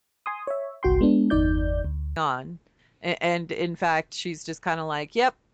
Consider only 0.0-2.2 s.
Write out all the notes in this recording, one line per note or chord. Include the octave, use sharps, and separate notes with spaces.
G#5 C6 D#6
C#5 E5
G1 C2 F#4 G5 C6
G#3 B3 D4
G1 E2 D#4 D5 G6
D2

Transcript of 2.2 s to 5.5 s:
on. A- And in fact, she's just kind of like, "Yep,